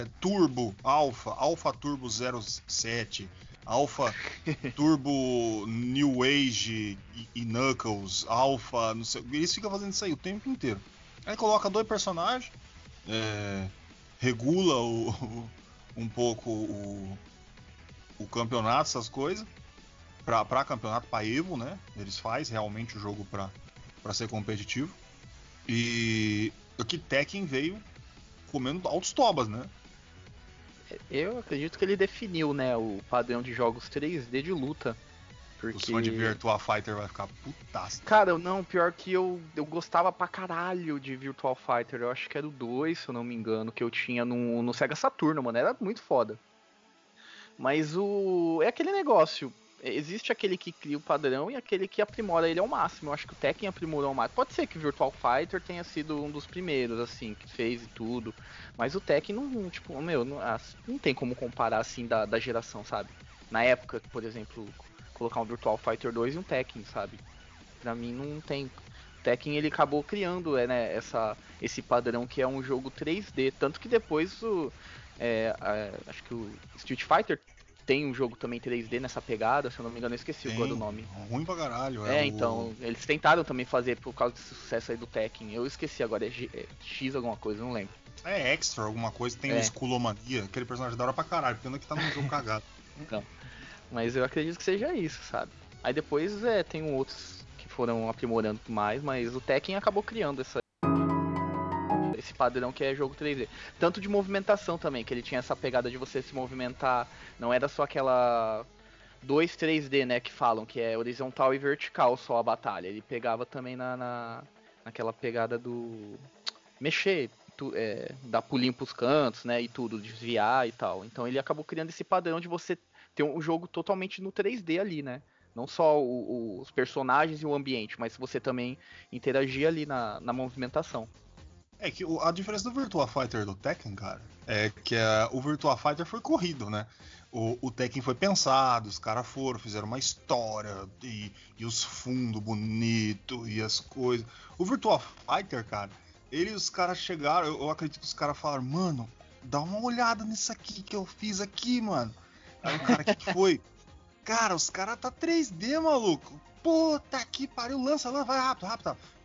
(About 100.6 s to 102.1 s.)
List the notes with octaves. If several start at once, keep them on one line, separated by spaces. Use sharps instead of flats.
F#2 C#3 E3 D#6
D#6
B5
B5
B5
A#5
D#3 F#3 G#5